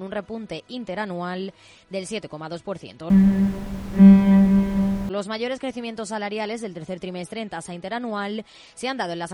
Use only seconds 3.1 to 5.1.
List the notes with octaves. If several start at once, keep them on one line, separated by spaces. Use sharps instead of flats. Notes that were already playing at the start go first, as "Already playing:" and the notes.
Already playing: G3
G3
G3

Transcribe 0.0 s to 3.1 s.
un repunte interanual del 7,2%.